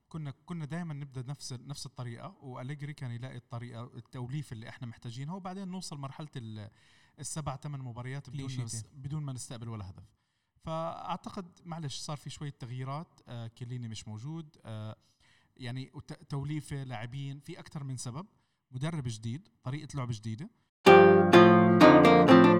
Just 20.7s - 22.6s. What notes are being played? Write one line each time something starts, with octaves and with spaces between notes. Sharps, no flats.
G2 F3 G4
A2 F3 F4
F2 D3 F3 D#4
A#3
A2 F3 C4
D4